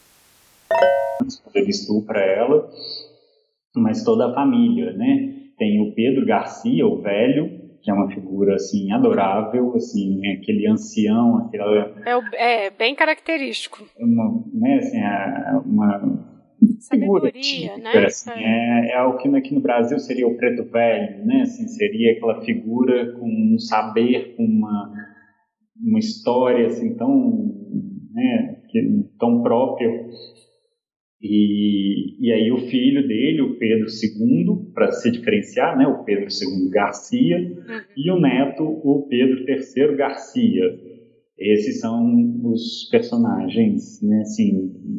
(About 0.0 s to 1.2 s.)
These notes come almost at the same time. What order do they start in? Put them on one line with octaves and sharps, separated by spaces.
E5 A#5 F5 C#5